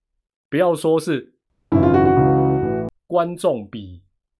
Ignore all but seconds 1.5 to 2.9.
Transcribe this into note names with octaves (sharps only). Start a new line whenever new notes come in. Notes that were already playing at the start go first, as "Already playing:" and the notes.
G#1 F#2 C#3 E3 E4
F4
F#4
F#4
C#2 C#3 E3
A1 A2 E3